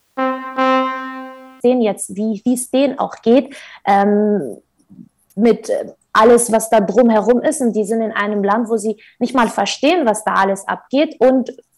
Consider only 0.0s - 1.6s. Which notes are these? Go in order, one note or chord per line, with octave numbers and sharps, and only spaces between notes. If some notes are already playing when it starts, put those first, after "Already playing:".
C4
C4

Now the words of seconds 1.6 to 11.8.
denen jetzt, wie es denen auch geht, ähm, mit äh, alles, was da drumherum ist. Und die sind in einem Land, wo sie nicht mal verstehen, was da alles abgeht. Und